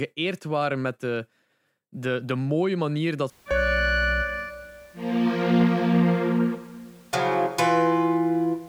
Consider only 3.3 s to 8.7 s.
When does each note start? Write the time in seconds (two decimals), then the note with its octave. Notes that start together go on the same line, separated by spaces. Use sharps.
3.51 B1 C#5 D5 F#6
4.93 F3 A#3
7.13 C#3 F3 F#3 E4
7.58 E3 F4 B4